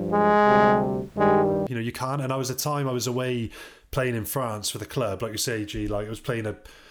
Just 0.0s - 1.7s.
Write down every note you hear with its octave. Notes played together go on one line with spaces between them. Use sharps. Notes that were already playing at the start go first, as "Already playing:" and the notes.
Already playing: G2 F3
G#3
D2 C3 G3
G2 D#3 G3 G#3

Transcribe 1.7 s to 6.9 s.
You know, you can't. And I was a time I was away playing in France for the club, like you say, G. Like I was playing a.